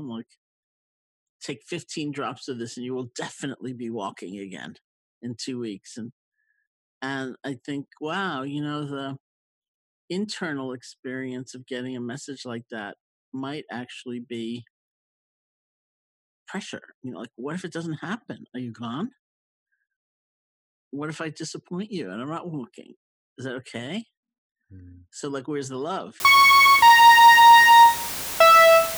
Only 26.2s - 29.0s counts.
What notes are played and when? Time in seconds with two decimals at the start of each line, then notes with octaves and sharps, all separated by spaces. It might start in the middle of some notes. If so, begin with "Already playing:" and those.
26.25 C#6
26.82 A#5
28.40 E5